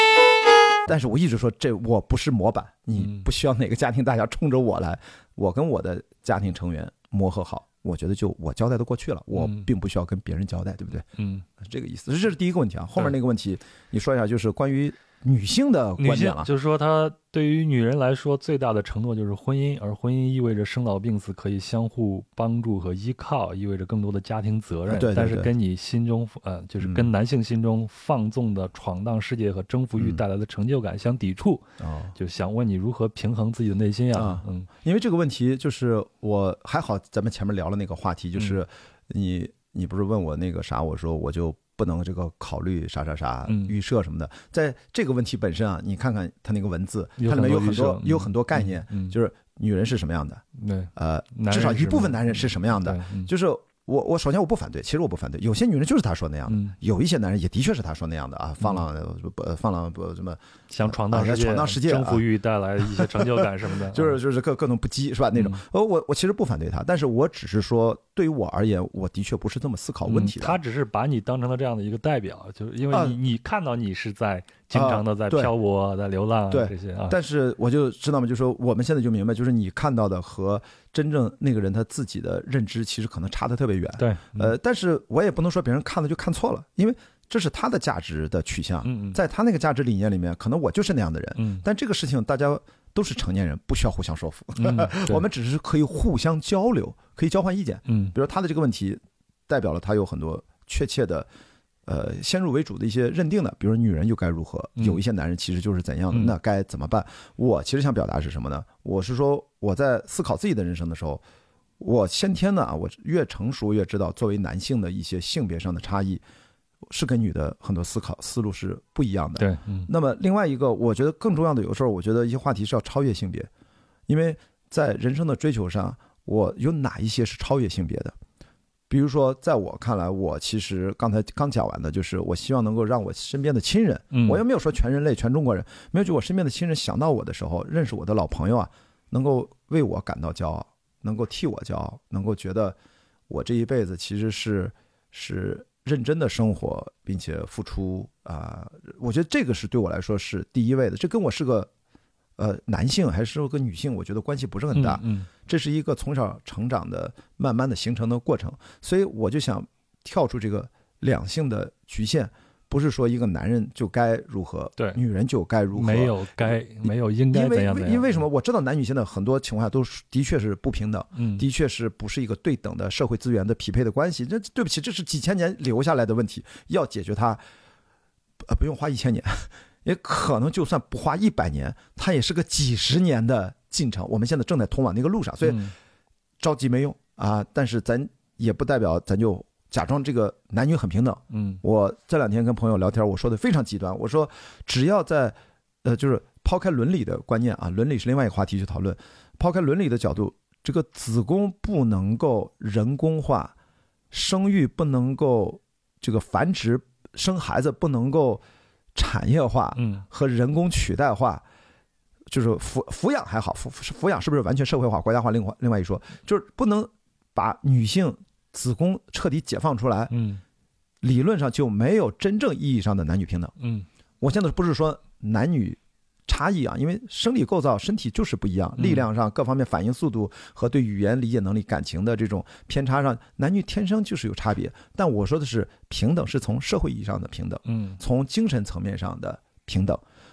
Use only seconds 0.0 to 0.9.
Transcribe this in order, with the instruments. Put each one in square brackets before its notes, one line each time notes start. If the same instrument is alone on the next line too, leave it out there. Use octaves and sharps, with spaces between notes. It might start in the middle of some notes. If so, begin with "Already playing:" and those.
Already playing: [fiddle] A4
[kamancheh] B4
[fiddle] G#4 [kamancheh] A#4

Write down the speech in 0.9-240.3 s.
但是我一直说，这我不是模板，你不需要哪个家庭大家冲着我来，我跟我的家庭成员磨合好。我觉得就我交代的过去了，我并不需要跟别人交代，对不对？嗯，这个意思。这是第一个问题啊。后面那个问题，你说一下，就是关于。女性的观点了，就是说，她对于女人来说，最大的承诺就是婚姻，而婚姻意味着生老病死可以相互帮助和依靠，意味着更多的家庭责任。对，但是跟你心中呃，就是跟男性心中放纵的闯荡世界和征服欲带来的成就感相抵触。哦，就想问你如何平衡自己的内心啊？嗯，因为这个问题，就是我还好，咱们前面聊了那个话题，就是你你不是问我那个啥，我说我就。不能这个考虑啥啥啥预设什么的，在这个问题本身啊，你看看他那个文字，它里面有很多有很多概念，就是女人是什么样的，对，呃，至少一部分男人是什么样的，就是。我我首先我不反对，其实我不反对。有些女人就是她说那样的，有一些男人也的确是她说那样的啊，放浪不放浪不什么，想闯荡世界，闯荡世界，征服欲带来一些成就感什么的， 就是就是各各种不羁是吧？那种，呃，我我其实不反对他，但是我只是说，对于我而言，我的确不是这么思考问题的。他只是把你当成了这样的一个代表，就是因为你你看到你是在。经常的在漂泊，在流浪，对这些啊。但是我就知道嘛，就说我们现在就明白，就是你看到的和真正那个人他自己的认知，其实可能差的特别远。对，呃，但是我也不能说别人看了就看错了，因为这是他的价值的取向。嗯在他那个价值理念里面，可能我就是那样的人。嗯。但这个事情大家都是成年人，不需要互相说服。嗯。我们只是可以互相交流，可以交换意见。嗯。比如他的这个问题，代表了他有很多确切的。呃，先入为主的一些认定的，比如说女人就该如何，有一些男人其实就是怎样的，那该怎么办？我其实想表达是什么呢？我是说我在思考自己的人生的时候，我先天的啊，我越成熟越知道，作为男性的一些性别上的差异，是跟女的很多思考思路是不一样的。对，那么另外一个，我觉得更重要的，有时候我觉得一些话题是要超越性别，因为在人生的追求上，我有哪一些是超越性别的？比如说，在我看来，我其实刚才刚讲完的，就是我希望能够让我身边的亲人，我又没有说全人类、全中国人，没有就我身边的亲人想到我的时候，认识我的老朋友啊，能够为我感到骄傲，能够替我骄傲，能够觉得我这一辈子其实是是认真的生活，并且付出啊，我觉得这个是对我来说是第一位的，这跟我是个。呃，男性还是说跟女性，我觉得关系不是很大。嗯，这是一个从小成长的、慢慢的形成的过程。所以我就想跳出这个两性的局限，不是说一个男人就该如何，对，女人就该如何，没有该，没有应该怎样因为因为什么？我知道男女现在很多情况下都是的确是不平等，嗯，的确是不是一个对等的社会资源的匹配的关系。这对不起，这是几千年留下来的问题，要解决它，呃，不用花一千年。也可能就算不花一百年，它也是个几十年的进程。我们现在正在通往那个路上，所以着急没用啊。但是咱也不代表咱就假装这个男女很平等。嗯，我这两天跟朋友聊天，我说的非常极端，我说只要在呃，就是抛开伦理的观念啊，伦理是另外一个话题去讨论。抛开伦理的角度，这个子宫不能够人工化，生育不能够这个繁殖生孩子不能够产业化，嗯，和人工取代化，就是抚抚养还好，抚抚养是不是完全社会化、国家化？另外另外一说，就是不能把女性子宫彻底解放出来，嗯，理论上就没有真正意义上的男女平等，嗯，我现在不是说男女。差异啊，因为生理构造、身体就是不一样，力量上各方面反应速度和对语言理解能力、感情的这种偏差上，男女天生就是有差别。但我说的是平等，是从社会意义上的平等，嗯，从精神层面上的平等，